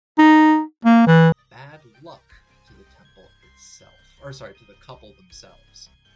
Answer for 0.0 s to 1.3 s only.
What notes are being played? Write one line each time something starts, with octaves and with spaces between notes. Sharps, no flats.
D#4
A#3
E3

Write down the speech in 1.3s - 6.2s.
bad luck to the temple itself. Or sorry, to the couple themselves.